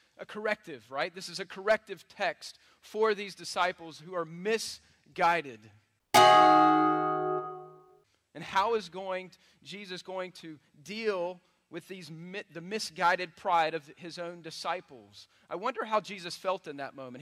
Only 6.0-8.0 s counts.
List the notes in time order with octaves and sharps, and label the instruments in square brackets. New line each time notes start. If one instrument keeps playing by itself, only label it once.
[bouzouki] D#3 F#4 G#4